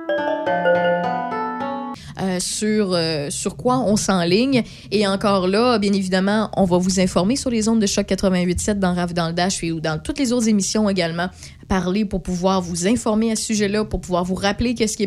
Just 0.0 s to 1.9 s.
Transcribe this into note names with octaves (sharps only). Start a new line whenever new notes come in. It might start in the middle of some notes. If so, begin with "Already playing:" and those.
Already playing: E4
D5
D4
D#5
F3 C#5
C5
F3
C5
B3
A4
C#4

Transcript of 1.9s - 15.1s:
euh, sur, euh, sur quoi on s'enligne. Et encore là, bien évidemment, on va vous informer sur les ondes de choc 88.7 dans RAF dans le Dash et ou dans toutes les autres émissions également. Parler pour pouvoir vous informer à ce sujet-là, pour pouvoir vous rappeler qu'est-ce qui est